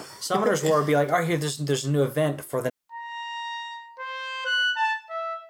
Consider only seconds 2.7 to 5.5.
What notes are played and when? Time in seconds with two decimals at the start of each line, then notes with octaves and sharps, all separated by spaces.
2.92 A#5
3.99 C5
4.46 F#6
4.76 A5
5.10 E5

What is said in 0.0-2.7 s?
Summoner's War would be like, all right, here, there's there's a new event for the